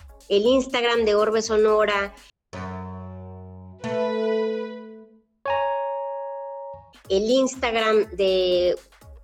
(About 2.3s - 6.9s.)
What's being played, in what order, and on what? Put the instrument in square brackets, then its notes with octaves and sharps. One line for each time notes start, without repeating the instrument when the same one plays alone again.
[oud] F#2
[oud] A3 [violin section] B4
[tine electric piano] C#5 G#5 A#5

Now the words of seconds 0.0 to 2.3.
el Instagram de Orbe Sonora,